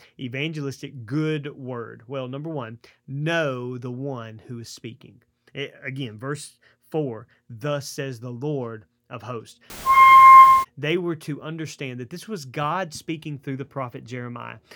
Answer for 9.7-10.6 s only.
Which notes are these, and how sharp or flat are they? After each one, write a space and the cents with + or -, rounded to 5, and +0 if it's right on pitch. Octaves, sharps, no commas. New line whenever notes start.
C6 +25